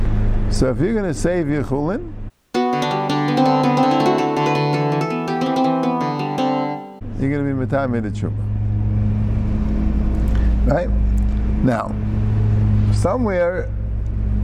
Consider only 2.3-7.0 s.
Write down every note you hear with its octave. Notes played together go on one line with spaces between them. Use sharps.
B3 F#4
D3
D4
G3
D3 D4
B3
C4
D3
D3 B3
C4
D3
E4
A3
F#4
A3 A4
D3
B4
D3
E3 A4
E3
A4
B3
B3 G4
E3 C4
C4
E3
B3
D3
G3
D3 C4